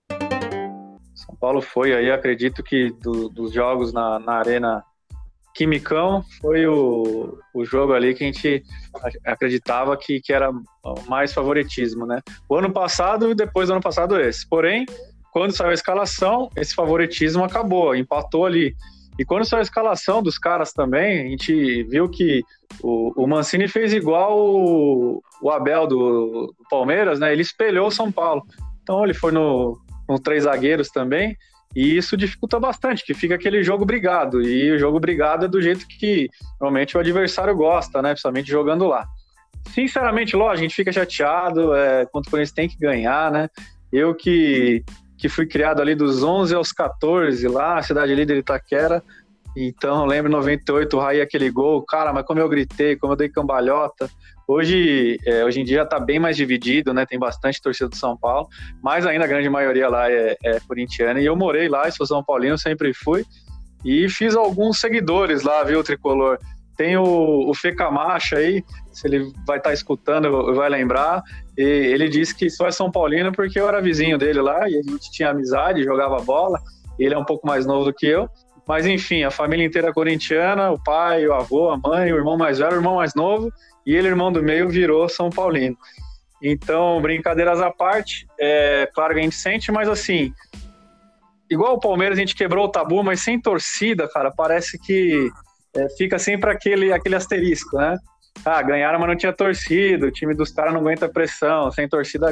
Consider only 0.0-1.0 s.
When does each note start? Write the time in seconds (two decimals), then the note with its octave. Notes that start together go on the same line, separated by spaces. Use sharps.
0.10 D4
0.21 D4
0.31 C4
0.41 A#3
0.51 G3